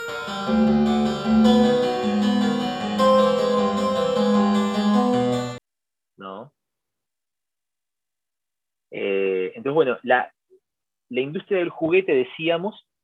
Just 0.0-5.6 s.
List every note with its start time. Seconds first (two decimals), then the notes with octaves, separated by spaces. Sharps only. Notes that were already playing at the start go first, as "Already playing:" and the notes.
Already playing: A#4
0.08 D3
0.27 G3
0.47 D2
0.67 D2
0.86 D3
1.06 G3
1.25 D2
1.44 B3 B4
1.64 D#3
1.83 F#3
2.03 G#2
2.22 B3
2.41 D#3
2.60 F#3
2.80 G#2
2.99 C4 C5
3.18 E3
3.38 G#3
3.57 G2
3.77 C4
3.96 E3
4.16 G#3
4.34 G2
4.54 D4
4.74 G#3
4.94 B3
5.13 B2
5.32 D4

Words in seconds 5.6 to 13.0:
¿no? Eh, entonces, bueno, la, la industria del juguete, decíamos,